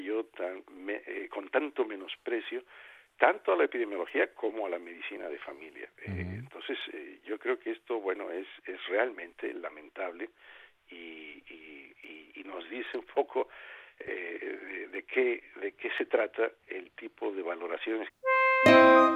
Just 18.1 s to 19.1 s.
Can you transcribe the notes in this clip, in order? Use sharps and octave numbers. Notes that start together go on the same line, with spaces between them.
C5
C4 E4 D#5
D#6